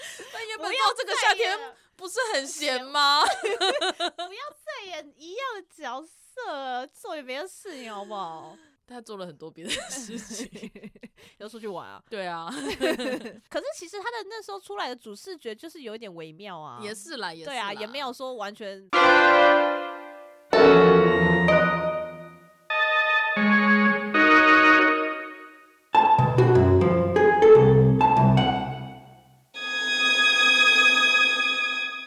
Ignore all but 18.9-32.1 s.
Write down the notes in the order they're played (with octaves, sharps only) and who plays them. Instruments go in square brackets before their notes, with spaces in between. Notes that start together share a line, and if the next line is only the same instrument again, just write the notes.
[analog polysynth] D4 F4 B4 C5 G5
[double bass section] E2 F3 [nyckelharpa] C#4 F#4 [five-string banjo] A4 [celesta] A#4 E5
[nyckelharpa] A#5
[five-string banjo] D#5 [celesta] F#6 D7
[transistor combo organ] D#5 A5
G#3 C#5
D#4 F#4 A#4 C#5 D#5
[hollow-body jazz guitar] A5
B2
F#4
F#2
F3
G#4
A4
C2
A5
C2
F#5
[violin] D#6 G#6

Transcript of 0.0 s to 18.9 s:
那岩本照这个夏天不是很闲吗？不要再演一样的角色，做也别的事情好不好？他做了很多别的 事情，要出去玩啊？对啊。可是其实他的那时候出来的主视觉就是有一点微妙啊，也是啦，也是对啊，也没有说完全。